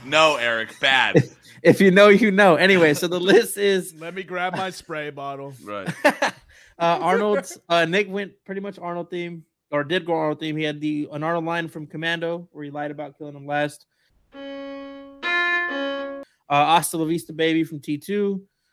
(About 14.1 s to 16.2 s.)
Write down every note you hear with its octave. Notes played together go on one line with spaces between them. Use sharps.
C#4
F4
C#4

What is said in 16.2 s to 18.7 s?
Uh, Hasta la Vista Baby from T two.